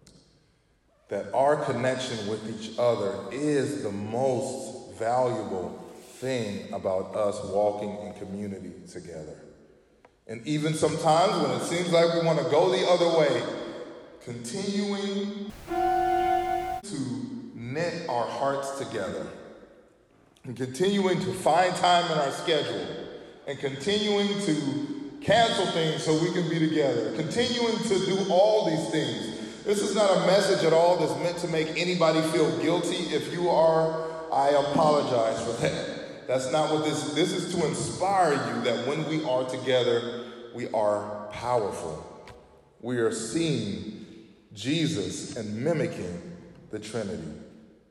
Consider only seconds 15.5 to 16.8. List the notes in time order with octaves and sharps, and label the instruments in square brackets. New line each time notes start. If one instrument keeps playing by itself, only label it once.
[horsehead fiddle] F4 F#5